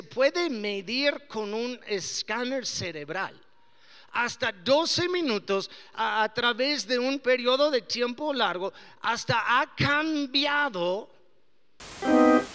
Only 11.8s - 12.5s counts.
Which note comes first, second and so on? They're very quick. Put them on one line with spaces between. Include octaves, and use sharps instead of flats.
G4 C4 D#4 B3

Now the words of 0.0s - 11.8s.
puede medir con un escáner cerebral. Hasta 12 minutos a, través de un periodo de tiempo largo, hasta ha cambiado